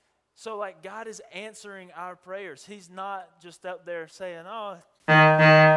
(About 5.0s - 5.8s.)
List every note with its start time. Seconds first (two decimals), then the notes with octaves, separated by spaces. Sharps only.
5.08 D#3
5.39 D#3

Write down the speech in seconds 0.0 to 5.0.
So, like, God is answering our prayers. He's not just up there saying, Oh,